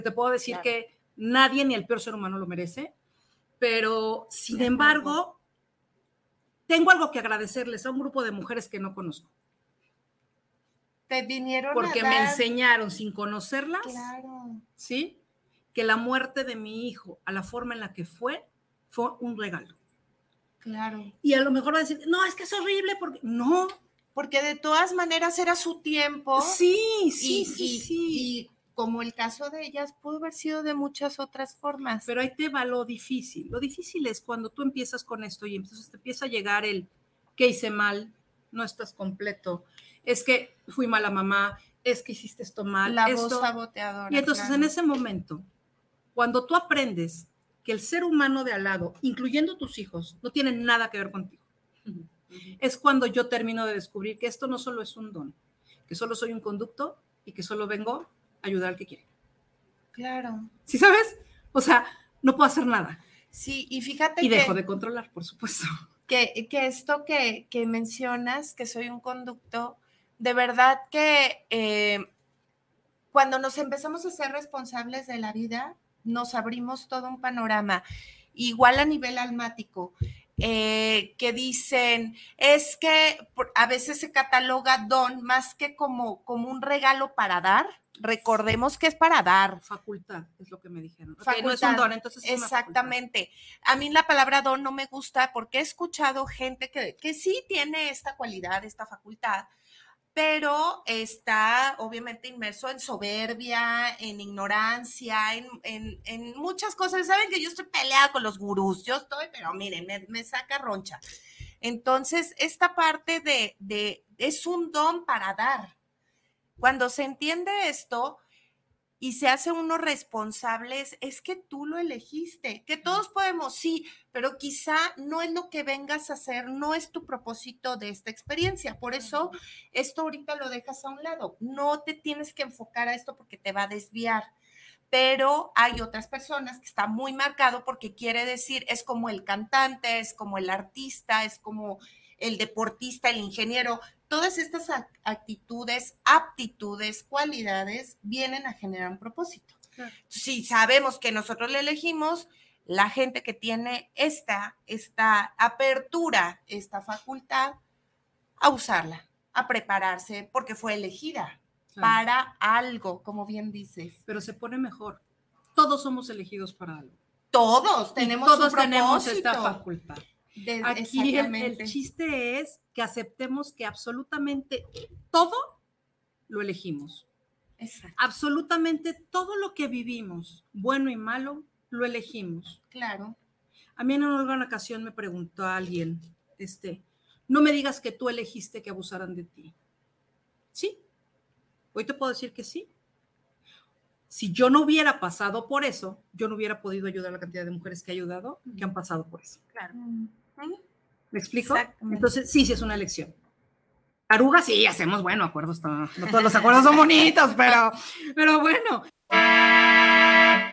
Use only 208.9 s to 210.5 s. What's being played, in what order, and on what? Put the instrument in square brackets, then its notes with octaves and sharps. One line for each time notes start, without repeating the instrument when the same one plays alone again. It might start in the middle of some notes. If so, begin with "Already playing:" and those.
[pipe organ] G3 A#3 E4 A4 E5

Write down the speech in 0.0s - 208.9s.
te puedo decir que nadie, ni el peor ser humano, lo merece pero sin embargo, tengo algo que agradecerles a un grupo de mujeres que no conozco. Te vinieron Porque me enseñaron sin conocerlas, claro. ¿sí? Que la muerte de mi hijo, a la forma en la que fue, fue un regalo. Claro. Y a lo mejor va a decir, no, es que es horrible, porque no. Porque de todas maneras era su tiempo. Sí, sí, sí, sí como el caso de ellas, pudo haber sido de muchas otras formas. Pero ahí te va lo difícil. Lo difícil es cuando tú empiezas con esto y entonces te empieza a llegar el que hice mal, no estás completo, es que fui mala mamá, es que hiciste esto mal. La esto. voz saboteadora. Y entonces en ese momento Cuando tú aprendes que el ser humano de al lado, incluyendo tus hijos, no tiene nada que ver contigo, es cuando yo termino de descubrir que esto no solo es un don, que solo soy un conducto y que solo vengo ayudar al que quiere. Claro. ¿Sí sabes? O sea, no puedo hacer nada. Sí, y fíjate Y que, dejo de controlar, por supuesto. que, que esto que, que mencionas, que soy un conducto, de verdad que eh, cuando nos empezamos a ser responsables de la vida, nos abrimos todo un panorama, igual a nivel almático. Eh, que dicen, es que a veces se cataloga don más que como, como un regalo para dar. Recordemos que es para dar, Facultad es lo que me dijeron. No es un don, entonces es una facultad. Exactamente. A mí la palabra don no me gusta porque he escuchado gente que, que sí tiene esta cualidad, esta facultad, pero está obviamente inmerso en soberbia, en ignorancia, en, en- en muchas cosas. Saben que yo estoy peleada con los gurús, yo estoy, pero miren, me, me saca roncha. Entonces, esta parte de, de, es un don para dar. Cuando se entiende esto, y se hace uno responsables, es que tú lo elegiste, que todos podemos, sí, pero quizá no es lo que vengas a hacer, no es tu propósito de esta experiencia. Por eso, esto ahorita lo dejas a un lado. No te tienes que enfocar a esto porque te va a desviar. Pero hay otras personas que está muy marcado porque quiere decir, es como el cantante, es como el artista, es como el deportista, el ingeniero, todas estas ac- actitudes, aptitudes, cualidades vienen a generar un propósito. Claro. Si sabemos que nosotros le elegimos, la gente que tiene esta, esta apertura, esta facultad, a usarla, a prepararse, porque fue elegida Claro. para algo, como bien dices. Pero se pone mejor. Todos somos elegidos para algo. Todos Y tenemos todos un tenemos propósito. esta facultad. De- Aquí el, el chiste es que aceptemos que absolutamente todo lo elegimos. Exacto, Absolutamente todo lo que vivimos, bueno y malo, lo elegimos. claro. A mí en alguna ocasión me preguntó alguien, este, no me digas que tú elegiste que abusaran de ti. Sí, hoy te puedo decir que sí. Si yo no hubiera pasado por eso, yo no hubiera podido ayudar a la cantidad de mujeres que he ayudado que han pasado por eso. Claro. ¿Me explico? Entonces, sí, sí es una elección. Aruga, sí, hacemos, bueno, acuerdos, no, no todos los acuerdos son bonitos, pero, pero bueno,